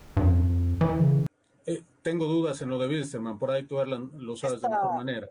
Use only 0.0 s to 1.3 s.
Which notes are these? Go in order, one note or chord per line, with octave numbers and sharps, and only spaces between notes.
G2
F2
E3
C#3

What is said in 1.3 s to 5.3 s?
Eh, tengo dudas en lo de Bilsterman, por ahí tú Erlan, lo sabes esta, de mejor manera.